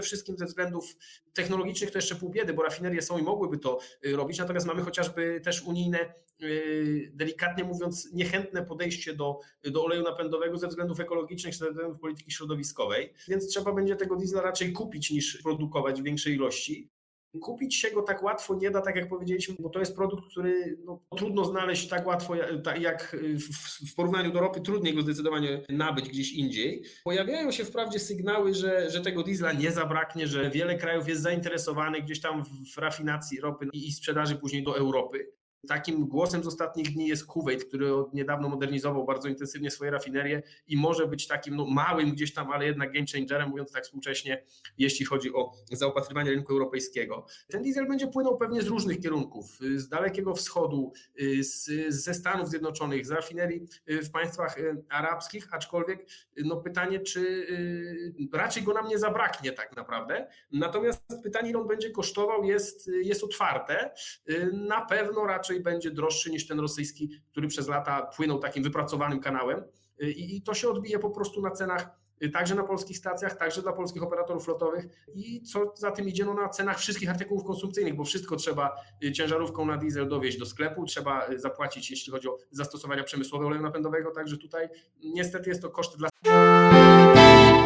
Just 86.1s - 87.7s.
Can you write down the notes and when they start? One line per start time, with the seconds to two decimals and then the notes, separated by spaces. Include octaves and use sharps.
86.25 F3 A4
86.71 F3 C4 G4
87.14 D2 A#2 C4 E4 A4 E5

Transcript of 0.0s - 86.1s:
wszystkim ze względów technologicznych to jeszcze pół biedy, bo rafinerie są i mogłyby to y, robić, natomiast mamy chociażby też unijne, delikatnie mówiąc, niechętne podejście podejście do, do oleju napędowego ze względów ekologicznych, ze względów polityki środowiskowej, więc trzeba będzie tego diesla raczej kupić niż produkować w większej ilości. Kupić się go tak łatwo nie da, tak jak powiedzieliśmy, bo to jest produkt, który no, trudno znaleźć tak łatwo, jak w porównaniu do ropy, trudniej go zdecydowanie nabyć gdzieś indziej. Pojawiają się wprawdzie sygnały, że, że tego diesla nie zabraknie, że wiele krajów jest zainteresowanych gdzieś tam w rafinacji ropy i sprzedaży później do Europy. Takim głosem z ostatnich dni jest Kuwait, który od niedawno modernizował bardzo intensywnie swoje rafinerie i może być takim no, małym gdzieś tam, ale jednak game changerem, mówiąc tak współcześnie, jeśli chodzi o zaopatrywanie rynku europejskiego. Ten diesel będzie płynął pewnie z różnych kierunków, z Dalekiego Wschodu, z, ze Stanów Zjednoczonych, z rafinerii w państwach arabskich, aczkolwiek no pytanie, czy raczej go nam nie zabraknie tak naprawdę. Natomiast pytanie, ile on będzie kosztował, jest, jest otwarte. Na pewno raczej będzie droższy niż ten rosyjski, który przez lata płynął takim wypracowanym kanałem. I, i to się odbije po prostu na cenach także na polskich stacjach, także dla polskich operatorów flotowych i co za tym idzie, no na cenach wszystkich artykułów konsumpcyjnych, bo wszystko trzeba ciężarówką na diesel dowieść do sklepu, trzeba zapłacić, jeśli chodzi o zastosowania przemysłowe oleju napędowego, także tutaj niestety jest to koszt dla